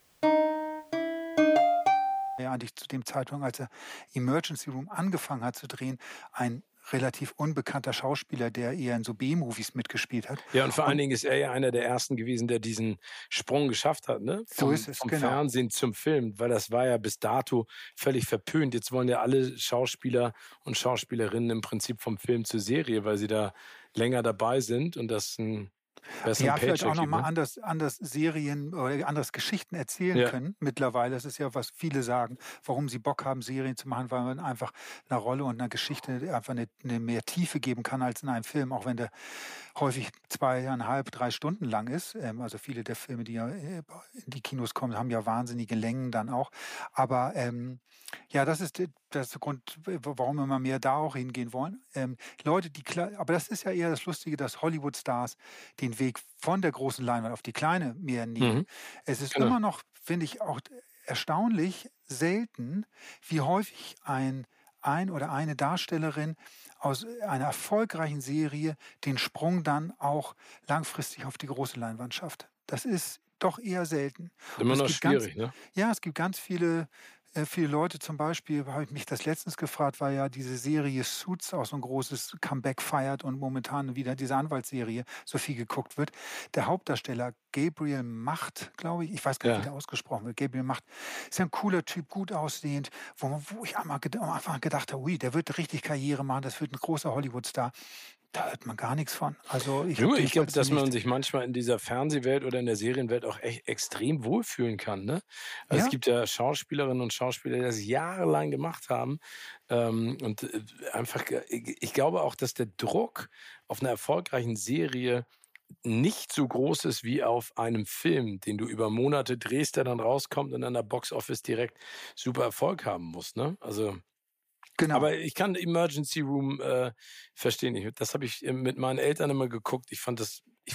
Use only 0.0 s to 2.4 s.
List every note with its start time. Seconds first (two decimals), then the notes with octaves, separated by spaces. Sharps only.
0.23 D#4
0.93 E4
1.37 D#4
1.56 F5
1.86 G5